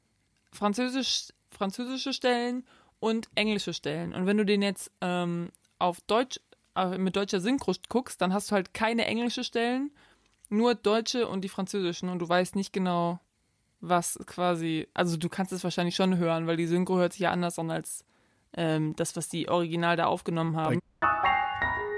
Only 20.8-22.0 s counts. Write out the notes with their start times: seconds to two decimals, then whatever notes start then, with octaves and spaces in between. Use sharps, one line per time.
21.02 G#5 C#6 D#6 E6 F#6 A6
21.23 G5 G#5 C#6 A#6 C7 F7
21.62 A#5 B5 A#6
21.77 G#4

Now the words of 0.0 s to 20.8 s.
französisch, französische Stellen und englische Stellen. Und wenn du den jetzt ähm, auf Deutsch, äh, mit deutscher Synchro guckst, dann hast du halt keine englische Stellen, nur deutsche und die französischen und du weißt nicht genau, was quasi, also du kannst es wahrscheinlich schon hören, weil die Synchro hört sich ja anders an als ähm, das, was die original da aufgenommen Bei haben.